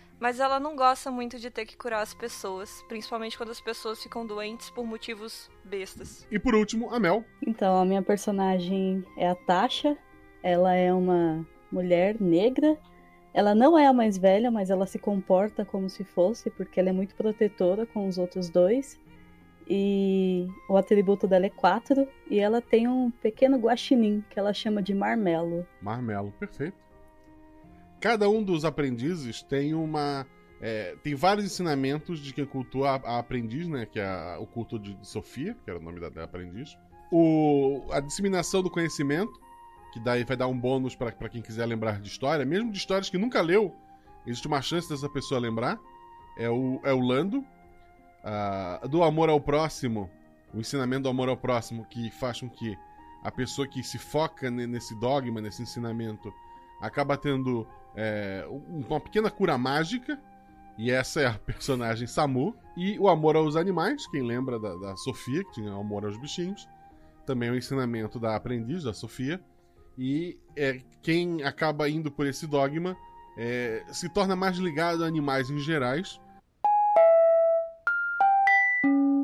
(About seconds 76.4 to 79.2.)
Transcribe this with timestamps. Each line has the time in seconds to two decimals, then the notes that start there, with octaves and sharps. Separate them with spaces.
76.64 G#5
76.96 E5
77.87 F6
78.21 G5
78.47 B6
78.84 C#4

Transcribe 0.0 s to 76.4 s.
mas ela não gosta muito de ter que curar as pessoas, principalmente quando as pessoas ficam doentes por motivos bestas. E por último, a Mel. Então, a minha personagem é a Tasha. Ela é uma mulher negra. Ela não é a mais velha, mas ela se comporta como se fosse, porque ela é muito protetora com os outros dois. E o atributo dela é 4. E ela tem um pequeno guaxinim que ela chama de marmelo. Marmelo, perfeito. Cada um dos aprendizes tem uma. É, tem vários ensinamentos de quem cultua a, a aprendiz, né? Que é a, o culto de Sofia, que era o nome da, da aprendiz. O, a disseminação do conhecimento, que daí vai dar um bônus para quem quiser lembrar de história, mesmo de histórias que nunca leu, existe uma chance dessa pessoa lembrar. É o, é o Lando. Uh, do amor ao próximo, o ensinamento do amor ao próximo, que faz com que a pessoa que se foca nesse dogma, nesse ensinamento, acaba tendo é, uma pequena cura mágica. E essa é a personagem Samu. E o amor aos animais, quem lembra da, da Sofia, que tinha amor aos bichinhos. Também é o ensinamento da aprendiz, da Sofia. E é, quem acaba indo por esse dogma é, se torna mais ligado a animais em gerais,